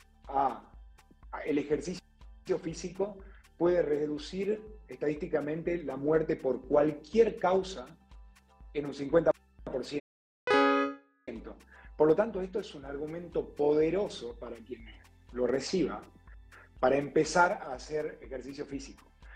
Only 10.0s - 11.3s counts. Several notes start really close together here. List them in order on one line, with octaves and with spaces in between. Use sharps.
B4 G#4 C#4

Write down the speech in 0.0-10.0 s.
a el ejercicio físico puede reducir estadísticamente la muerte por cualquier causa en un 50%.